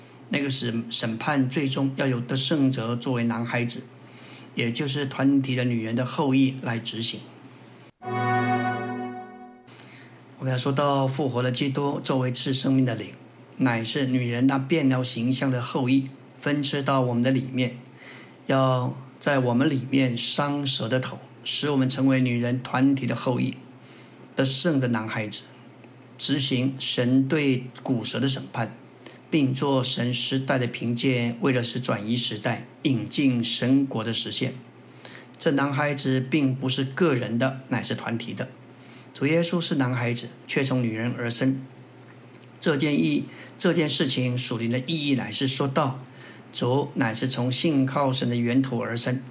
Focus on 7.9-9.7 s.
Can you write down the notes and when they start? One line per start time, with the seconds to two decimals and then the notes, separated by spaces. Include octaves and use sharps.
8.05 A#2 G#3 B3 F#4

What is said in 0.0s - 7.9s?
那个审审判最终要有得胜者作为男孩子。也就是团体的女人的后裔来执行。